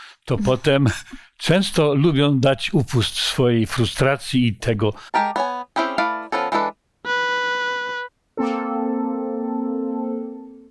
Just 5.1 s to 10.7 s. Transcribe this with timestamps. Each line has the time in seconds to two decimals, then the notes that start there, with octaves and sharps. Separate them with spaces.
5.14 G#3 D#4 G4 A#4 A5
5.36 B3 C#5 G#5
5.76 C4 C#4 E4 G4 G#4
5.98 A3 E4 B4 D5 F5
6.32 F3 B3 C#4 A4
6.52 E3 G#3 D4 A4 B4
7.06 B4
8.37 A#3 C4 A4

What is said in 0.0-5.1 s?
to potem często lubią dać upust swojej frustracji i tego,